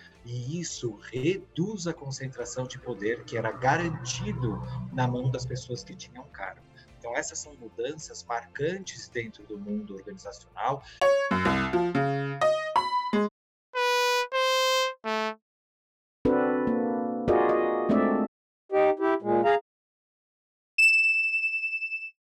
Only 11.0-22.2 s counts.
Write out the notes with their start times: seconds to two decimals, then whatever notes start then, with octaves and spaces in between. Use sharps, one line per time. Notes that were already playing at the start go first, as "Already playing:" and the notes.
11.01 C#5
11.31 F#2
11.45 C2
11.73 F3
11.95 C#3
12.41 D#5
12.76 B5
13.13 G#3
13.76 B4
14.34 C5
15.05 A3
16.25 C4 D4 F#4 A4 B4
16.67 A#3
17.28 F4 F#4 G#4 A#4 D5 D#5
17.49 D#5
17.89 G#3 A3 C4 D4 D5 E5
18.72 D#4 G4
18.99 E4 G4
19.22 A#2 G#3
19.45 G#4 F5 A#5
20.78 E7